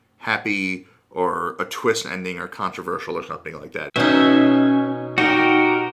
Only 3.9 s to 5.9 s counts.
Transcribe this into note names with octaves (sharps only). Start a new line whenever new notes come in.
B2 C#4 D#4 E5
D#4 F#4 G4 A#4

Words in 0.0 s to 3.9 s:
happy or a twist ending or controversial or something like that.